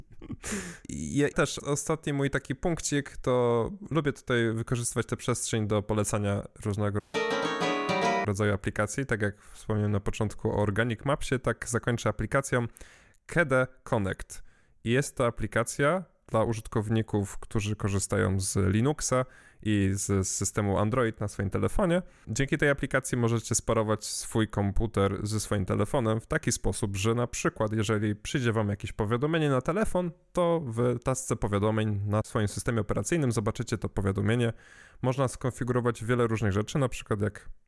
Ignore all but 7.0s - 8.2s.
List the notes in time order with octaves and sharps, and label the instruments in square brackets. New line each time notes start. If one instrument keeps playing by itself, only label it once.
[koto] A3 A#4 D5 D#5
C4 C#4 E4
D#4 C#5
G#3 B3 D4 E4 B4 C#5
F#3 G3 D#4 D5 A#5
A#3 E4 A#4 B4